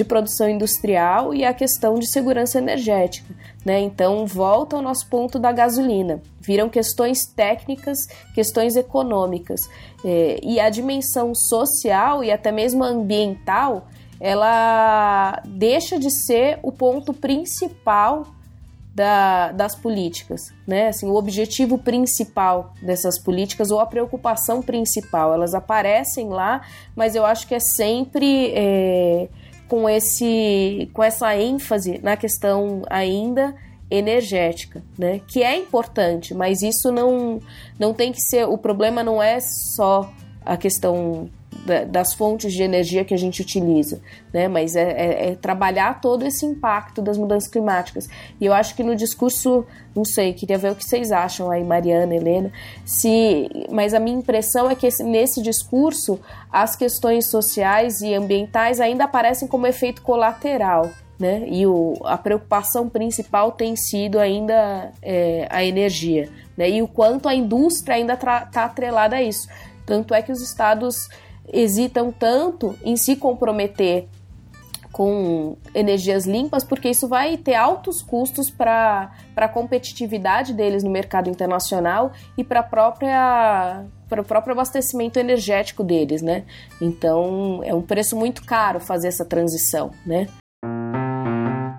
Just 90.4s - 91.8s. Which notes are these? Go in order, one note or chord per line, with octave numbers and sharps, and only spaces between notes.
A#2
C3
A#2
C3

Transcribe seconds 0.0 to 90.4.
produção industrial e à questão de segurança energética. Né? Então, volta ao nosso ponto da gasolina. Viram questões técnicas, questões econômicas. É, e a dimensão social e até mesmo ambiental ela deixa de ser o ponto principal da, das políticas, né? Assim, o objetivo principal dessas políticas ou a preocupação principal, elas aparecem lá, mas eu acho que é sempre é, com esse, com essa ênfase na questão ainda energética, né? Que é importante, mas isso não não tem que ser. O problema não é só a questão da, das fontes de energia que a gente utiliza, né? Mas é, é, é, trabalhar todo esse impacto das mudanças climáticas. E eu acho que no discurso, não sei, queria ver o que vocês acham aí, Mariana, Helena, se, mas a minha impressão é que esse, nesse discurso as questões sociais e ambientais ainda aparecem como efeito colateral. Né? E o, a preocupação principal tem sido ainda é, a energia, né? E o quanto a indústria ainda está atrelada a isso. Tanto é que os estados hesitam tanto em se comprometer com energias limpas, porque isso vai ter altos custos para a competitividade deles no mercado internacional e para própria para o próprio abastecimento energético deles, né? Então é um preço muito caro fazer essa transição, né?